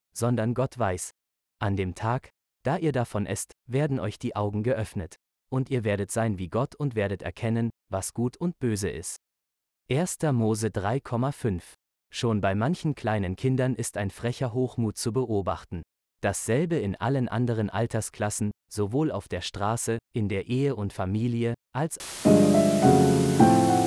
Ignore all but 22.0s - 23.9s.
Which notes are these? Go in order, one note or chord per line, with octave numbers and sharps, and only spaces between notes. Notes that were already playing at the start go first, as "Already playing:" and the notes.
G2 D3 F3 G#3 D#5
E5
F2 C#3 F#3 A3 F#5
A2 F3 A3 C4 G5
F#5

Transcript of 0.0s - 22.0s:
sondern Gott weiß. An dem Tag, da ihr davon esst, werden euch die Augen geöffnet, und ihr werdet sein wie Gott und werdet erkennen, was gut und böse ist. 1. Mose 3,5 Schon bei manchen kleinen Kindern ist ein frecher Hochmut zu beobachten. Dasselbe in allen anderen Altersklassen, sowohl auf der Straße, in der Ehe und Familie, als